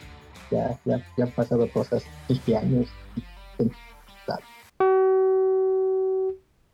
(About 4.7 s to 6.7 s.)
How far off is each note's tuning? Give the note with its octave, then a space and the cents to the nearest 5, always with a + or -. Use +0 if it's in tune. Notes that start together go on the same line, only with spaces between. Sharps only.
F#4 +45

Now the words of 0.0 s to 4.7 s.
Ya, ya, ya han pasado cosas, 20 años.